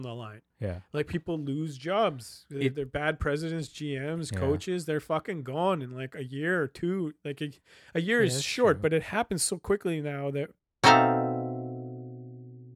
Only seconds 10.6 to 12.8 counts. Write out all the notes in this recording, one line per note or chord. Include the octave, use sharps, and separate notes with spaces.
B2 C4 D#4 A4 E5 F5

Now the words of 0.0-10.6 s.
the line. Yeah. Like people lose jobs. It- they're bad presidents, GMs, Yeah. coaches. They're fucking gone in like a year or two. Like a, a year Yeah, is short, true. but it happens so quickly now that